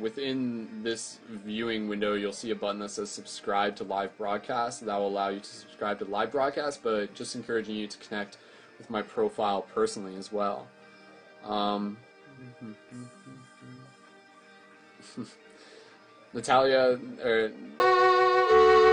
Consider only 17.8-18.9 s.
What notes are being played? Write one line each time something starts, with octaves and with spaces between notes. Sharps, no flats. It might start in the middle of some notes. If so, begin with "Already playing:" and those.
Already playing: F#4 B4
F#4 A4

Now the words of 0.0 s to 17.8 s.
Within this viewing window, you'll see a button that says subscribe to live broadcast. That will allow you to subscribe to live broadcast, but just encouraging you to connect with my profile personally as well. Um, Natalia, or